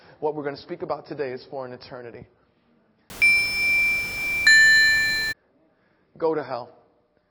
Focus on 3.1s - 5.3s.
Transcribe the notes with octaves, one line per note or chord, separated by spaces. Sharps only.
D7
A6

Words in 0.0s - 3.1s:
What we're going to speak about today is for an eternity.